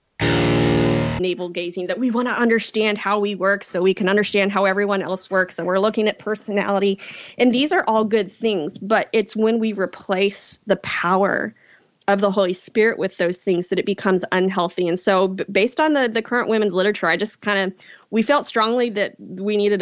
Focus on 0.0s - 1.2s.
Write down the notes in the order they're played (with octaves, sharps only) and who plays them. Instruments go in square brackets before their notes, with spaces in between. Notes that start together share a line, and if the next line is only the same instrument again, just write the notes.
[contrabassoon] A#1 [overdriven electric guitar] D#2 A#2